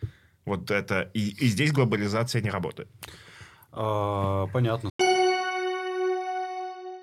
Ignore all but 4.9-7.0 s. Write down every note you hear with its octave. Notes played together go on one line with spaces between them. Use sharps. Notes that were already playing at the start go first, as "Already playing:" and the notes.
F#4 F#5